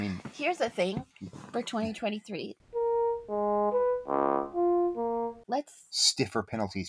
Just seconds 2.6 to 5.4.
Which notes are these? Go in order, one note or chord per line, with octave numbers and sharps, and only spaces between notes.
A#4
G#3
B4
C#2
F4
A#3